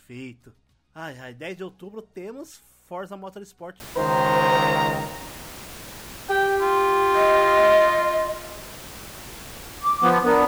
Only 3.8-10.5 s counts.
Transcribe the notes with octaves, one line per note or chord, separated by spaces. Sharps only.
C#2 D#3 C5 A#5
G4 G5
F4
D#5
D6
F3 B3
B3 D4 A#4